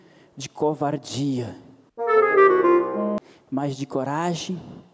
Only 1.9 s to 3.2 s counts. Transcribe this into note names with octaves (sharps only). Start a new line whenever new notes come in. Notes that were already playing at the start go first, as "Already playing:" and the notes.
A#3
A4
C3
G#4
D#3
G4
C2 F#4
C3 F4
C2
G#3